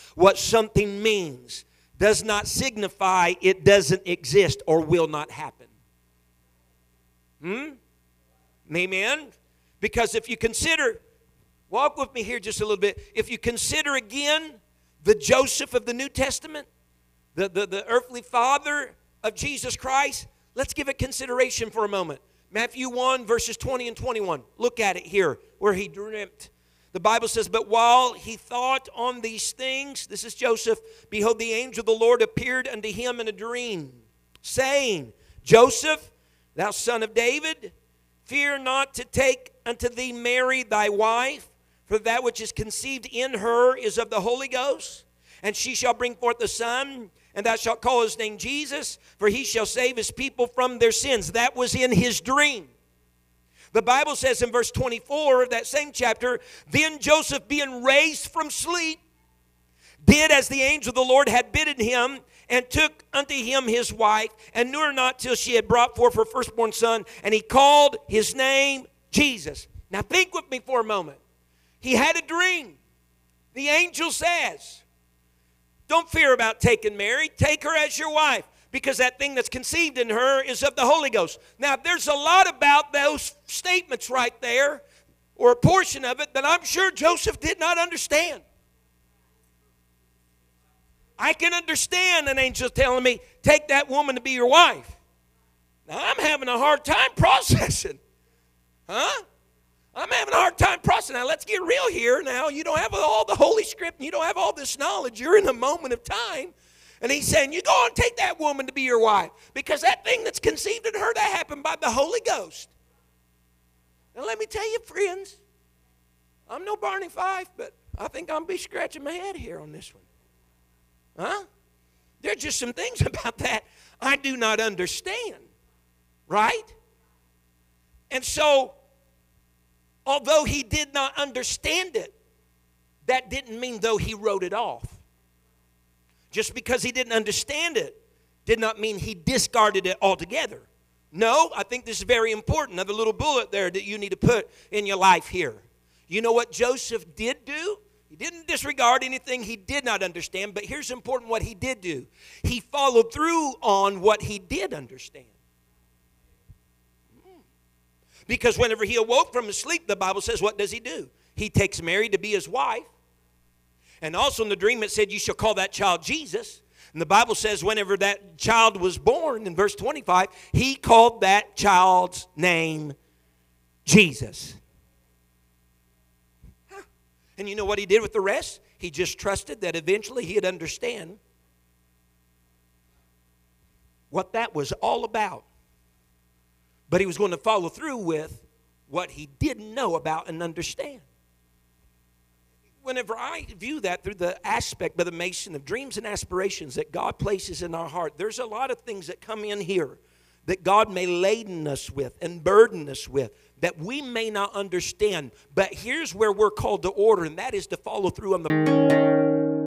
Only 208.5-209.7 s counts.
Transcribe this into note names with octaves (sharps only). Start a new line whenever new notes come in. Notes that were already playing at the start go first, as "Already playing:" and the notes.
Already playing: D#3 G#3
C#4
D#3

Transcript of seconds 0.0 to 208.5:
what something means does not signify it doesn't exist or will not happen. Hmm? Amen? Because if you consider Walk with me here just a little bit. If you consider again the Joseph of the New Testament, the, the, the earthly father of Jesus Christ, let's give it consideration for a moment. Matthew 1, verses 20 and 21. Look at it here where he dreamt. The Bible says, But while he thought on these things, this is Joseph, behold, the angel of the Lord appeared unto him in a dream, saying, Joseph, thou son of David, fear not to take unto thee Mary thy wife for that which is conceived in her is of the Holy Ghost, and she shall bring forth a son, and thou shalt call his name Jesus, for he shall save his people from their sins. That was in his dream. The Bible says in verse 24 of that same chapter, then Joseph, being raised from sleep, did as the angel of the Lord had bidden him, and took unto him his wife, and knew her not till she had brought forth her firstborn son, and he called his name Jesus. Now think with me for a moment. He had a dream. The angel says, Don't fear about taking Mary, take her as your wife because that thing that's conceived in her is of the Holy Ghost. Now, there's a lot about those statements right there, or a portion of it, that I'm sure Joseph did not understand. I can understand an angel telling me, take that woman to be your wife. Now, I'm having a hard time processing. Huh? I'm having a hard time processing. Now, let's get real here. Now, you don't have all the Holy Script and you don't have all this knowledge. You're in a moment of time. And he's saying, You go and take that woman to be your wife. Because that thing that's conceived in her, that happened by the Holy Ghost. Now, let me tell you, friends, I'm no Barney Fife, but I think I'm be scratching my head here on this one. Huh? There's just some things about that I do not understand. Right? And so, although he did not understand it, that didn't mean though he wrote it off. Just because he didn't understand it did not mean he discarded it altogether. No, I think this is very important. Another little bullet there that you need to put in your life here. You know what Joseph did do? He didn't disregard anything he did not understand, but here's important what he did do. He followed through on what he did understand. Because whenever he awoke from his sleep, the Bible says, what does he do? He takes Mary to be his wife. And also in the dream, it said, You shall call that child Jesus. And the Bible says, whenever that child was born, in verse 25, he called that child's name Jesus. And you know what he did with the rest? He just trusted that eventually he'd understand what that was all about. But he was going to follow through with what he didn't know about and understand whenever I view that through the aspect of the mason of dreams and aspirations that God places in our heart, there's a lot of things that come in here that God may laden us with and burden us with that we may not understand. But here's where we're called to order, and that is to follow through on the